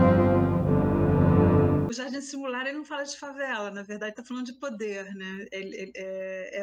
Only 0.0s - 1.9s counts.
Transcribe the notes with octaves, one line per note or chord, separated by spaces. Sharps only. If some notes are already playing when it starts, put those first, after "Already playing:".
Already playing: G1 F2 F3 C4
G1 F2 D3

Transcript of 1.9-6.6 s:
o, Jardim Singular ele não fala de favela, na verdade está falando de poder, né? Ele, ele, é,